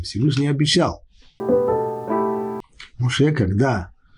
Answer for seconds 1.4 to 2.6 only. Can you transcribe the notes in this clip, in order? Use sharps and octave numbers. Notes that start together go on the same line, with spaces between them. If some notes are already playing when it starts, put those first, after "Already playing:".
Already playing: B2 A3 E4 G4
B3
B2 A4
A3 E4 G4